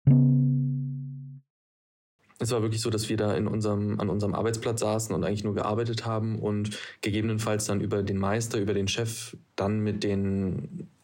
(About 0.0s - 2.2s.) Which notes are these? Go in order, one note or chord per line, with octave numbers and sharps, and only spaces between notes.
C#3 B3